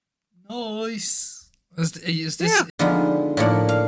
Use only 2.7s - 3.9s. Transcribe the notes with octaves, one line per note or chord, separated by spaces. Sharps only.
D3 F3 G#3 B3 D#4
A2 F3 A#3 D4 F#5
F5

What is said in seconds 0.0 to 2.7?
Nice. Is, is this Yeah.